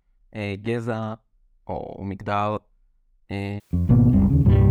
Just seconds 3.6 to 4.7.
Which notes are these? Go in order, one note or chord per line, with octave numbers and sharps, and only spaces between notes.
F2
G#1 B2 A#3 B3
F#1 C#2 G3 C4
D#2 C#3
C2 G2 A#2 G3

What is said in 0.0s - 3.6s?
אה, גזע או מגדר. אה,